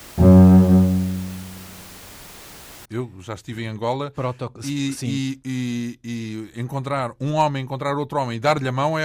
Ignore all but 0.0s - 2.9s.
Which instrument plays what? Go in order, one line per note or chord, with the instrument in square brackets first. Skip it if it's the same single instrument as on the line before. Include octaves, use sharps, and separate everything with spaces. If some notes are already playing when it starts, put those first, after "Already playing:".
[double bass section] F#2